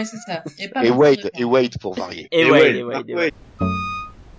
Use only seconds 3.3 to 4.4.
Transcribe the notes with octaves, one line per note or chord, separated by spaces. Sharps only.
F#2 F#3 A3 D#6